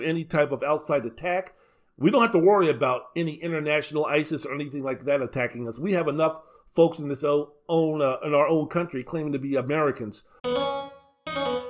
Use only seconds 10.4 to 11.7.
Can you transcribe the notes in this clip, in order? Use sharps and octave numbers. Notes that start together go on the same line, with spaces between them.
B3
C#4
D#4
C#4
B3